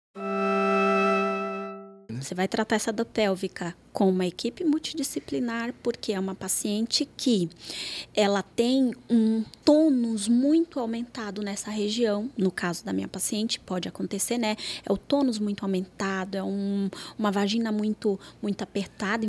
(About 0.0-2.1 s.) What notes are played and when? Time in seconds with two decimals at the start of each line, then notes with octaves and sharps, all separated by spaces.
0.21 G3 E5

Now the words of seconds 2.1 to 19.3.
né? Você vai tratar essa dor pélvica com uma equipe multidisciplinar, porque é uma paciente que ela tem um tônus muito aumentado nessa região. No caso da minha paciente, pode acontecer, né? É o tônus muito aumentado, é um, uma vagina muito, muito apertada,